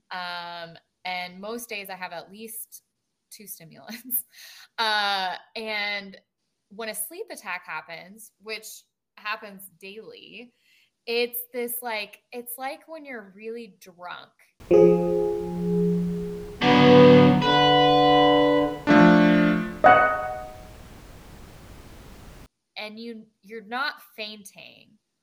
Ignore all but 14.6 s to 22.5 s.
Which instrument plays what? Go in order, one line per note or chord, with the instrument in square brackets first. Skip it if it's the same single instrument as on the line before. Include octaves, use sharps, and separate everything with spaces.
[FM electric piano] F3 G#4
[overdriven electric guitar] D3 F#3 [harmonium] B3
[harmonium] D3 [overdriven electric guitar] B4
[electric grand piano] F3 A3 D4
[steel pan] D#5 F#5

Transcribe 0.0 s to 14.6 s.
Mm-hmm. Um, and most days I have at least two stimulants. Uh, and when a sleep attack happens, which happens daily, it's this like it's like when you're really drunk